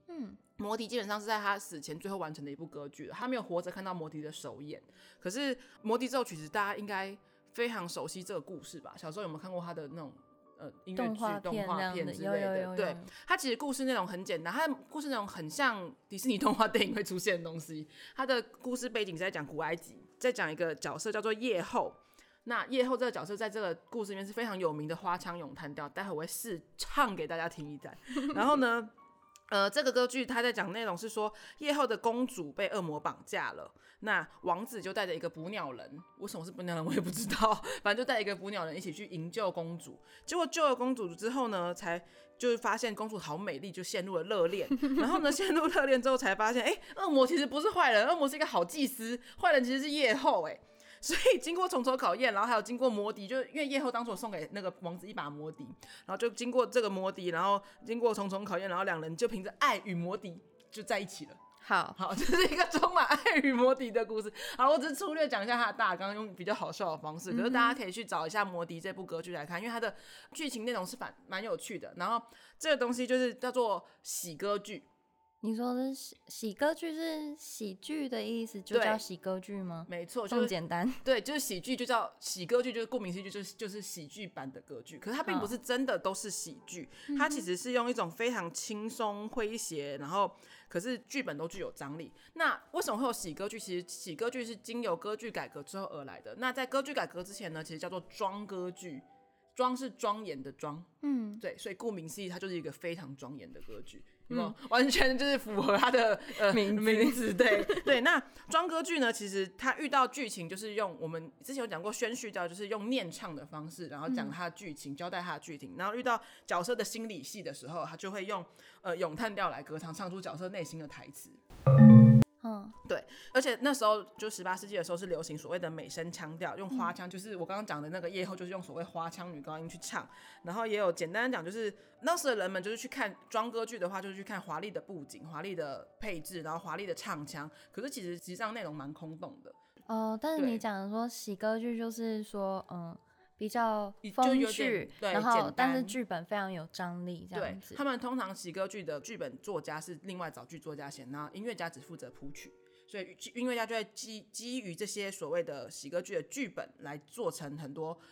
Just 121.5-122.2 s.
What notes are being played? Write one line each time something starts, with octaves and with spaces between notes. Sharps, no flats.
C#3
A3
B2